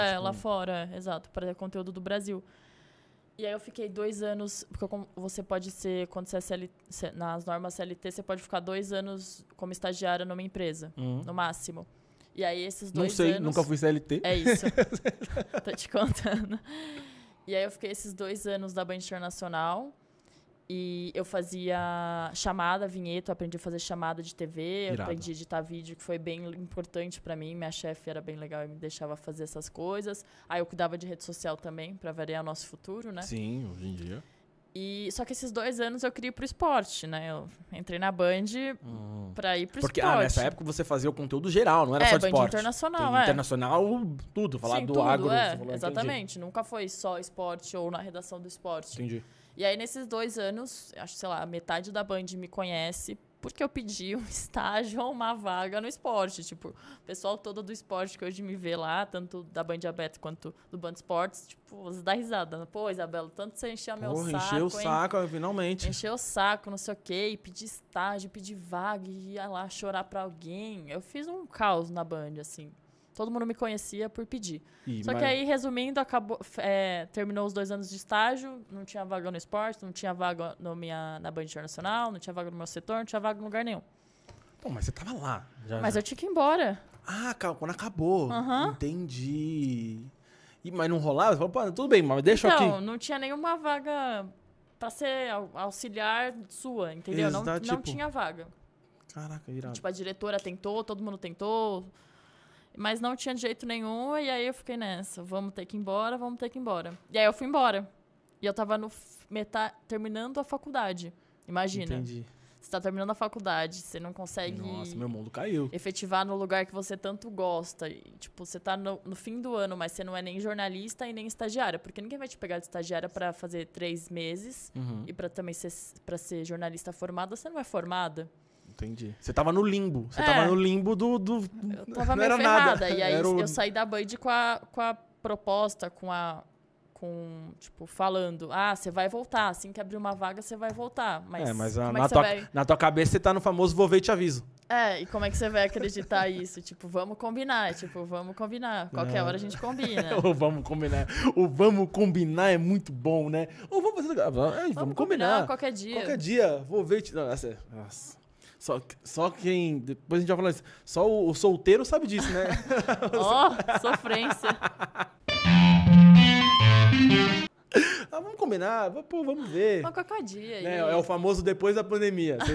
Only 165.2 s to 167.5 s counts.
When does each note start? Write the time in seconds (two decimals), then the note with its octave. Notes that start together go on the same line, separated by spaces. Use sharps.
165.29 D5
165.45 F2
165.87 F3
166.15 B3
166.42 C6
166.60 A2
166.92 C4
167.10 G3
167.27 D#4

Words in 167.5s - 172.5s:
ah, vamos combinar. Pô, vamos ver. Mas qualquer dia. Né, é o famoso depois da pandemia.